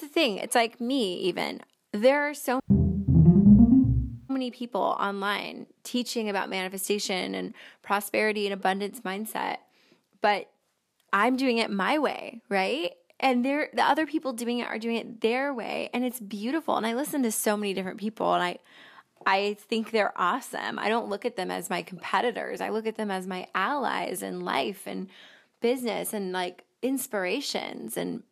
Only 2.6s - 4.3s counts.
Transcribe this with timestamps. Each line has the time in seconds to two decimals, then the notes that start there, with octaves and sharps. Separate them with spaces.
2.70 E2 C3 G3
3.08 E2 C3
3.14 E3
3.25 F3
3.35 G3
3.46 A#2 G#3
3.49 C2
3.59 A#3
3.71 C4
3.84 C2 A#2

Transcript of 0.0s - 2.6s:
the thing. It's like me, even. There are so